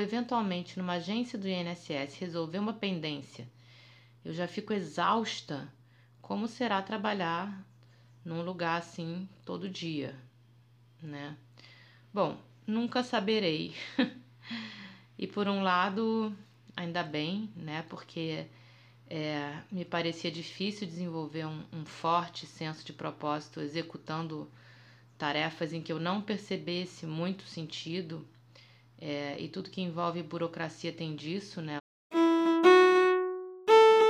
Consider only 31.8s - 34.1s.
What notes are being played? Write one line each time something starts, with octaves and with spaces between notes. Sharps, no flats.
E4
F#4
A4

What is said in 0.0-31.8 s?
eventualmente numa agência do INSS resolver uma pendência, eu já fico exausta, como será trabalhar num lugar assim todo dia, né? Bom, nunca saberei. e por um lado, ainda bem, né? Porque é, me parecia difícil desenvolver um, um forte senso de propósito executando tarefas em que eu não percebesse muito sentido. É, e tudo que envolve burocracia tem disso, né?